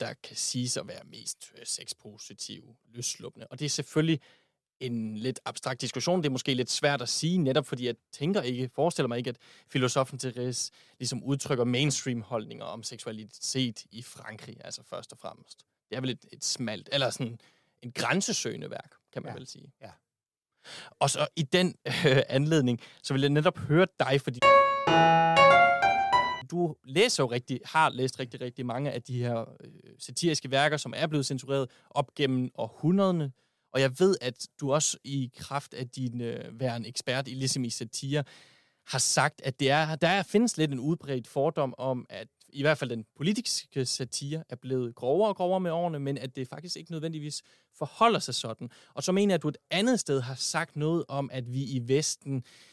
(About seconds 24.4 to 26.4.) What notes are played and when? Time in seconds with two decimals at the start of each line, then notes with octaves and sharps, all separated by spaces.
24.42 C#5
24.87 E3
25.37 C#5
25.50 F5
25.82 G5
26.13 B5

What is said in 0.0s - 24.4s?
der kan sige at være mest øh, sexpositiv, løsslupende. Og det er selvfølgelig en lidt abstrakt diskussion. Det er måske lidt svært at sige, netop fordi jeg tænker ikke, forestiller mig ikke, at filosofen Therese ligesom udtrykker mainstream-holdninger om seksualitet i Frankrig, altså først og fremmest. Det er vel et, et smalt, eller sådan en grænsesøgende værk, kan man ja. vel sige. Ja. Og så i den øh, anledning, så vil jeg netop høre dig, fordi